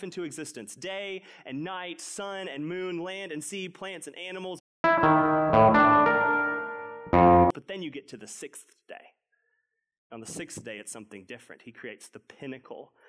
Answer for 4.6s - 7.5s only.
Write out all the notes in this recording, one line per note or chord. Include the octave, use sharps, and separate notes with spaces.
E4
D#3
A2
D4
A#4
F2